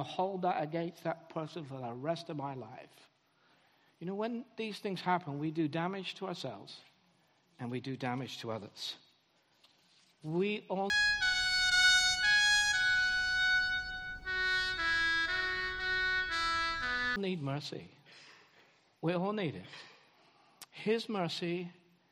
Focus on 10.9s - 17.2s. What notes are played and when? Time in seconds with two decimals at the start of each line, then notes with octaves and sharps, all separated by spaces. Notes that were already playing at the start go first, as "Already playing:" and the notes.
Already playing: G#5
11.21 F#5
11.72 F#5
12.23 G#5
12.74 F#5
14.26 F#4
14.78 E4
15.28 F#4
15.79 F#4
16.30 E4
16.82 B3